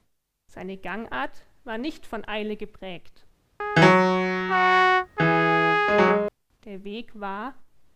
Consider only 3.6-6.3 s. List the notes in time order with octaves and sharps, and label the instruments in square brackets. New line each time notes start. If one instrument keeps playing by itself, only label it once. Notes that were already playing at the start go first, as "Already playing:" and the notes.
Already playing: [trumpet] G#4
[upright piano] E3
F#3
[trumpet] F#4
[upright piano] E3 [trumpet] G#4
[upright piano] G#3
F#3
G#3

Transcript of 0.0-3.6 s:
Seine Gangart war nicht von Eile geprägt.